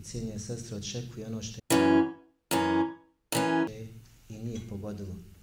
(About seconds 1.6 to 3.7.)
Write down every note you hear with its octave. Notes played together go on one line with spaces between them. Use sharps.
F#2 E3 C#4
F#2 E3 C#4
F#2 E3 C#4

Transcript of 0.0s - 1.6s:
cijenje sestre očekuje ono što